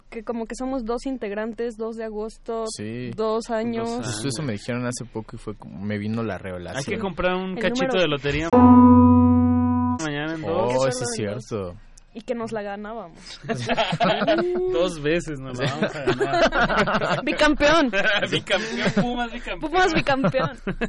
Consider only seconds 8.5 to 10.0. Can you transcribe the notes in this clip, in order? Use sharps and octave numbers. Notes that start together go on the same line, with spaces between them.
F#2 B3 C4